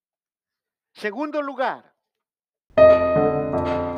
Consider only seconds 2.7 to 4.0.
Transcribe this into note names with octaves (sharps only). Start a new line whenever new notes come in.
F2 D#5
D3
F2